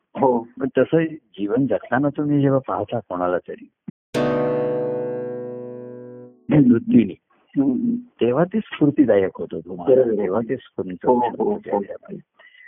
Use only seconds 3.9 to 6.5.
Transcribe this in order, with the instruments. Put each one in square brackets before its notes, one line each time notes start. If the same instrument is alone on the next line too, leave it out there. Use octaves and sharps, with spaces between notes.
[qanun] B2 D3 A3 D#4